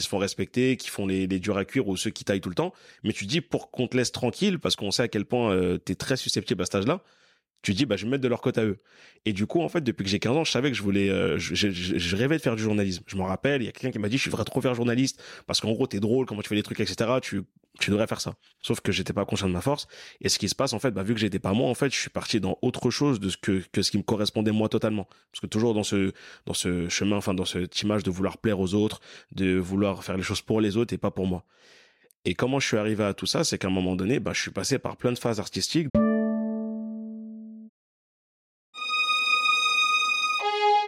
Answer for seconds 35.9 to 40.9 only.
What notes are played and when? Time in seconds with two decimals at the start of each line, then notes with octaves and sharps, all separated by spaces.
35.95 A3 D5
38.79 D#6
40.42 G#4